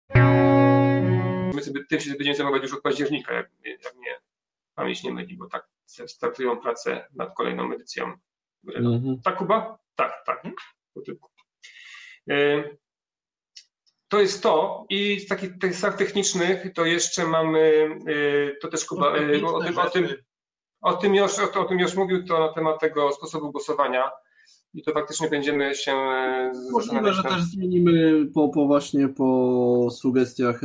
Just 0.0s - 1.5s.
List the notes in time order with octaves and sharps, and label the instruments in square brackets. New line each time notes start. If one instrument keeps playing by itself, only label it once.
[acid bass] B2 [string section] C#4
[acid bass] A#2 [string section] F#3
[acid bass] B2